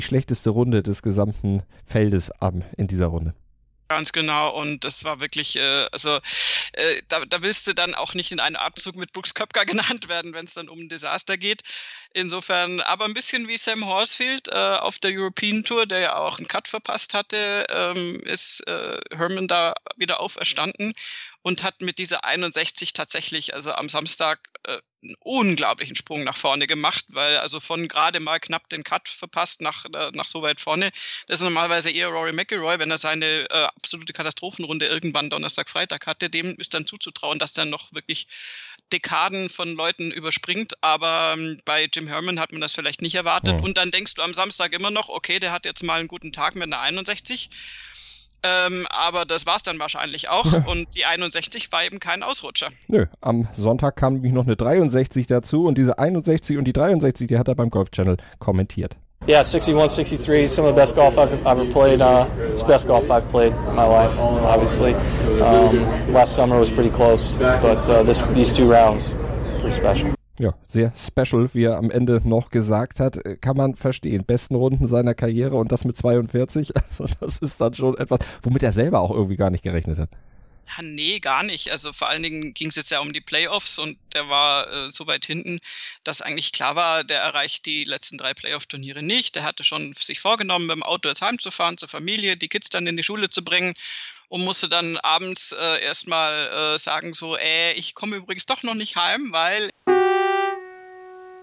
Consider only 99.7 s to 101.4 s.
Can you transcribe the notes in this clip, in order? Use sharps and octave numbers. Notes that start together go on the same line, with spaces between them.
F#4 G4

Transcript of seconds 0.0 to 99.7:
schlechteste Runde des gesamten Feldes in dieser Runde. Ganz genau. Und das war wirklich, äh, also äh, da, da willst du dann auch nicht in einem Abzug mit Brooks Köpker genannt werden, wenn es dann um ein Desaster geht. Insofern, aber ein bisschen wie Sam Horsfield äh, auf der European Tour, der ja auch einen Cut verpasst hatte, ähm, ist äh, Herman da wieder auferstanden und hat mit dieser 61 tatsächlich, also am Samstag, äh, einen unglaublichen Sprung nach vorne gemacht, weil also von gerade mal knapp den Cut verpasst nach, äh, nach so weit vorne. Das ist normalerweise eher Rory McIlroy, wenn er seine äh, absolute Katastrophenrunde irgendwann Donnerstag, Freitag hatte, dem ist dann zuzutrauen, dass er noch wirklich Dekaden von Leuten überspringt, aber ähm, bei Jim Herman hat man das vielleicht nicht erwartet. Mhm. Und dann denkst du am Samstag immer noch, okay, der hat jetzt mal einen guten Tag mit einer 61. Ähm, aber das war es dann wahrscheinlich auch. und die 61 war eben kein Ausrutscher. Nö, am Sonntag kam nämlich noch eine 63 dazu und diese 61 und die 63, die hat er beim Golf Channel kommentiert. Yeah, 61, 63, some of the best golf I've ever played. Uh, it's the best golf I've played in my life, obviously. Um, last summer was pretty close, but uh, this, these two rounds, pretty special. Ja, sehr special, wie er am Ende noch gesagt hat, äh, kann man verstehen. Besten Runden seiner Karriere und das mit 42, also das ist dann schon etwas, womit er selber auch irgendwie gar nicht gerechnet hat. Ja, nee, gar nicht. Also vor allen Dingen ging es jetzt ja um die Playoffs und der war äh, so weit hinten, dass eigentlich klar war, der erreicht die letzten drei Playoff-Turniere nicht. Der hatte schon sich vorgenommen, mit dem Auto jetzt heimzufahren zur Familie, die Kids dann in die Schule zu bringen und musste dann abends äh, erstmal äh, sagen, so, äh, ich komme übrigens doch noch nicht heim, weil